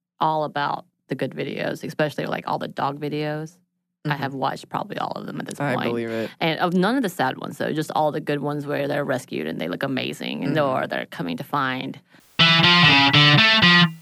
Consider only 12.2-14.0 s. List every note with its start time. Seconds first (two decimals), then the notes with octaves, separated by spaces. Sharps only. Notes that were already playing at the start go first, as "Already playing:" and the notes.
12.40 E3
12.64 F3
12.84 D3
12.88 C#3
13.14 D3
13.38 A3
13.63 F3